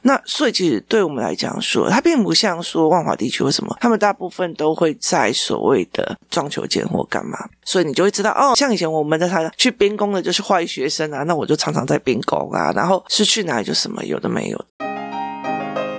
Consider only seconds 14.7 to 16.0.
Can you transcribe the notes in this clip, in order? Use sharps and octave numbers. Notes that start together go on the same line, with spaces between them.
C#3 G#3 D#5 G5
F5 G#5
G5 A#5
C3 D#3 G#3 D#5 G5
C#5 F5
C5 D#5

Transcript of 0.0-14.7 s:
那所以其实对我们来讲说，它并不像说万华地区或什么，他们大部分都会在所谓的。撞球间或干嘛，所以你就会知道哦。像以前我们在他去兵工的就是坏学生啊，那我就常常在兵工啊。然后是去哪里就什么有的没有。